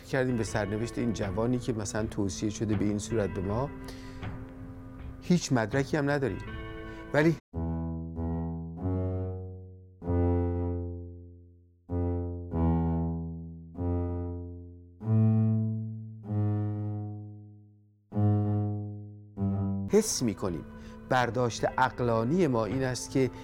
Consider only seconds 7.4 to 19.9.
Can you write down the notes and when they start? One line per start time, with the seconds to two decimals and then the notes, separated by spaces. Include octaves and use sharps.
7.54 E2
8.17 E2
8.79 F#2
10.04 F2
11.90 F2
12.52 E2
13.77 F2
15.02 A2
16.26 G#2
18.13 G#2
19.38 G2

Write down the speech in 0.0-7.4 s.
کردیم به سرنوشت این جوانی که مثلا توصیه شده به این صورت به ما هیچ مدرکی هم نداریم. ولی